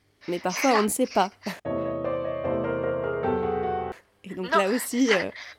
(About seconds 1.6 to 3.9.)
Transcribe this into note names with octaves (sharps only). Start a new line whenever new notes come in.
E2 C3 E3 A3 C#5 D#5
C#5 D#5
C5 D5
C#5 D#5
E2 C3 E3 A3 C5 D5
A#4 C5
A#4 C5
G#4 A#4
E2 B2 F#3 G4 A4
F#4 G#4
F#4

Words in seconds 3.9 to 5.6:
Et donc Non. là aussi, euh,